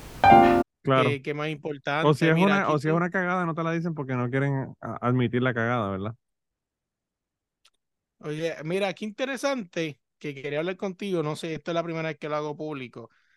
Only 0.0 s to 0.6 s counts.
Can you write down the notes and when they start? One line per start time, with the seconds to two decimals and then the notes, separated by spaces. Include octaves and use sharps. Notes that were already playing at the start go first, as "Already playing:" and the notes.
0.24 G5
0.30 C3 F3 A#3 D4 F5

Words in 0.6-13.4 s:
claro. que, más O si importante. es Mira, una, o si es una cagada, no te la dicen porque no quieren admitir la cagada, ¿verdad? Oye, mira, qué interesante que quería hablar contigo. No sé, esta es la primera vez que lo hago público.